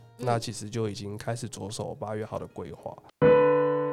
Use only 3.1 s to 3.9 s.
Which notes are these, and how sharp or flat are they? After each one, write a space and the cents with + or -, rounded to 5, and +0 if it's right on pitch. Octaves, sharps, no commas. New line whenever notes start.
D3 +0 B4 +0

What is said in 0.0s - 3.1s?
嗯、那其实就已经开始着手八月号的规划。